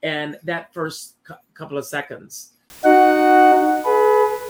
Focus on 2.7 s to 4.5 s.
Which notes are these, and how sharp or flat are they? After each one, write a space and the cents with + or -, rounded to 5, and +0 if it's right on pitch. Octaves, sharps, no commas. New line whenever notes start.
D#4 -25 F#4 +0 F#5 +5
G#4 +40 B4 +0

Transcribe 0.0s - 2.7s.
and that first cou- couple of seconds